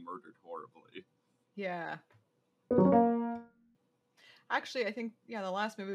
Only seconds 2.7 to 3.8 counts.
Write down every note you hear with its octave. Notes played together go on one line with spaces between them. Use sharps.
B3
F#3
C#4
A#3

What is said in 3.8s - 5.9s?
Actually, I think yeah, the last movie